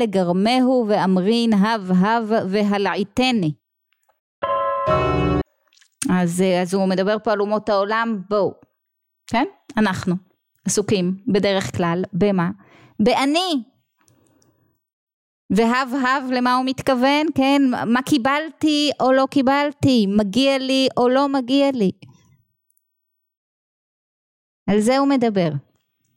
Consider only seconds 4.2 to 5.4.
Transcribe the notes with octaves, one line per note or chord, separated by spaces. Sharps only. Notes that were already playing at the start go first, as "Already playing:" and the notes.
C#5 E5 C6
F1 D2 F#4 D#5 E6